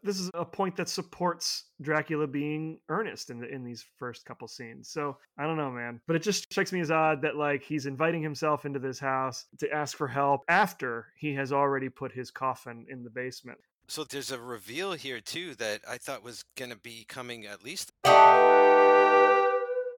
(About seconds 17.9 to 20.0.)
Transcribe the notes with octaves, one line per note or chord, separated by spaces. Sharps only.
A3 D#4 G4 D5 F#5
B4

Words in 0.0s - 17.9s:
This is a point that supports Dracula being earnest in the, in these first couple scenes. So I don't know, man, but it just strikes me as odd that like he's inviting himself into this house to ask for help after he has already put his coffin in the basement. So there's a reveal here too that I thought was gonna be coming at least